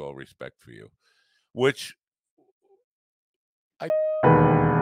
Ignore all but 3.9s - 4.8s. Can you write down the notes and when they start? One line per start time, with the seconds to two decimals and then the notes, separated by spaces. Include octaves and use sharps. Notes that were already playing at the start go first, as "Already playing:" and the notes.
Already playing: D#5
4.23 E1 D#2 D#3 B4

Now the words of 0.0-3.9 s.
all respect for you. Which I